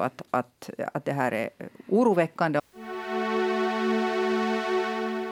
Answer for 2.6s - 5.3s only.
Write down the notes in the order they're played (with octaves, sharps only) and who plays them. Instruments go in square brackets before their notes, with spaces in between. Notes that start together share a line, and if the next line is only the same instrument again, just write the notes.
[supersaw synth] A3 F#4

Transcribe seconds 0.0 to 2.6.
att, att, att det här är oroväckande